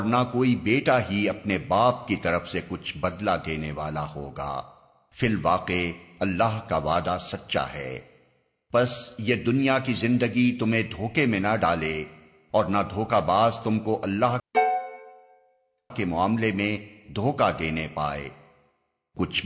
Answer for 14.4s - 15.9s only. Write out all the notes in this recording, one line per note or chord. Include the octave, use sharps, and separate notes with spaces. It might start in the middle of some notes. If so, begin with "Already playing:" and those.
A4 C5 F#5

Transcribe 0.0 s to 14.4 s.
نہ کوئی بیٹا ہی اپنے باپ کی طرف سے کچھ بدلہ دینے والا ہوگا۔ فی الواقع اللہ کا وعدہ سچا ہے۔ بس یہ دنیا کی زندگی تمہیں دھوکے میں نہ ڈالے اور نہ دھوکہ باز تم کو اللہ